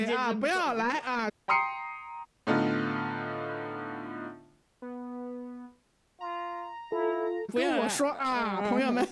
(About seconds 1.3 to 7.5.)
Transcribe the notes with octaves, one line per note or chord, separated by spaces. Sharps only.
G5 A#5 C6 D#6 C7 C#7
A2 D3 B3 D#4 F4
B3
F4 A#5
E4 F4 A4